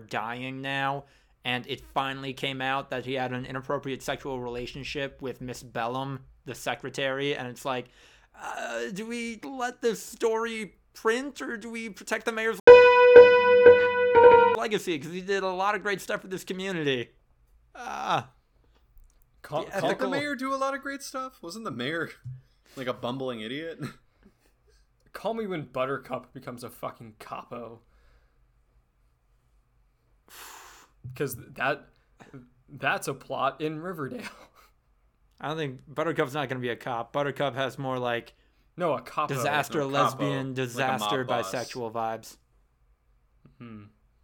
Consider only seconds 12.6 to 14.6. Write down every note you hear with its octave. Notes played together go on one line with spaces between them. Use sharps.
B4
B4
B4
A#4
B4
A#4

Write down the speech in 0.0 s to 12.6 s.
dying now, and it finally came out that he had an inappropriate sexual relationship with Miss Bellum, the secretary, and it's like, uh, do we let this story print or do we protect the mayor's